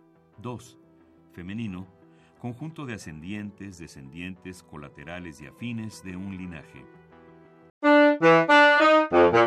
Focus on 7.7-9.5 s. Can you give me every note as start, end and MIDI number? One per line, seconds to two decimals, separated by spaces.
7.84 8.09 62
8.22 8.38 52
8.49 8.79 62
8.80 9.00 63
9.13 9.27 41
9.33 9.42 46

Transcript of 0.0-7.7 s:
2. Femenino. Conjunto de ascendientes, descendientes, colaterales y afines de un linaje.